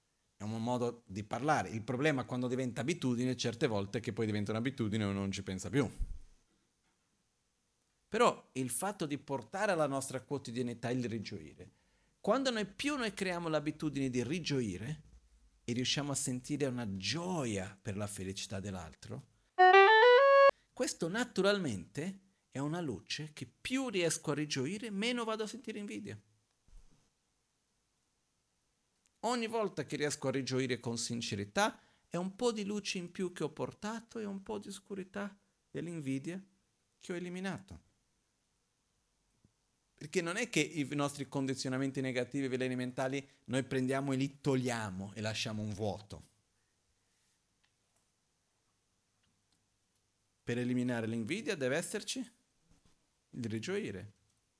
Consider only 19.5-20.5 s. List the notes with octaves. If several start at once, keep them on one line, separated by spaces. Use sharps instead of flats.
F#4
G4
A4
B4
C#5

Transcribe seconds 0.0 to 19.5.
È un modo di parlare. Il problema quando diventa abitudine certe volte è che poi diventa un'abitudine e non ci pensa più. Però il fatto di portare alla nostra quotidianità il rigioire, quando noi più noi creiamo l'abitudine di rigioire, e riusciamo a sentire una gioia per la felicità dell'altro,